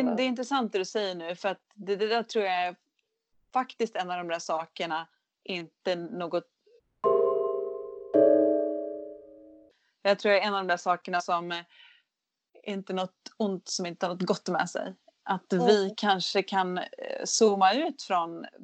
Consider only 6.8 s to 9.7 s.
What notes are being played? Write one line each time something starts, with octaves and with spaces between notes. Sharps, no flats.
G4 G#4 A#4 C5 E5 C6
D#4 G#4 A4 C#5 D5 E5